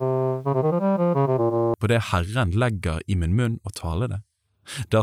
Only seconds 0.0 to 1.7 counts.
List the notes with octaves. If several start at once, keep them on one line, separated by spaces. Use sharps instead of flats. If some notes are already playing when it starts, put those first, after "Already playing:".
Already playing: C3
C#3
C3
D#3
F3
G3
F3
C#3
C3
A#2
A#2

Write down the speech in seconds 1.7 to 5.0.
på det Herren legger i min munn og tale det? Da